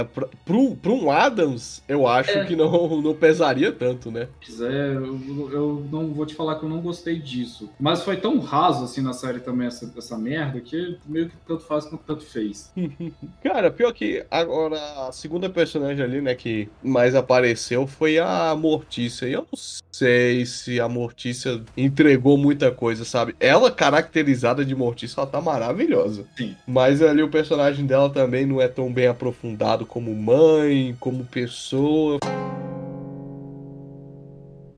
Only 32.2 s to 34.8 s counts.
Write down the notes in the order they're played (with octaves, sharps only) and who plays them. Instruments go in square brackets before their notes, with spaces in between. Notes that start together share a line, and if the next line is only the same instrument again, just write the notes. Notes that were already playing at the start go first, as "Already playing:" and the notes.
[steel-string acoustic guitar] C#3 E3 F#3 [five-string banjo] C4 C5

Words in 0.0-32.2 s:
Pra, pra, um, um Adams, eu acho É. que não, não pesaria tanto, né? quiser, eu, eu não vou te falar que eu não gostei disso. Mas foi tão raso assim na série também essa, essa merda que meio que tanto faz quanto tanto fez. Cara, pior que agora a segunda personagem ali, né, que mais apareceu foi a Mortícia. E eu não sei se a Mortícia entregou muita coisa, sabe? Ela, caracterizada de Mortícia, ela tá maravilhosa. Sim. Mas ali o personagem dela também não é tão bem aprofundado como mãe, como pessoa.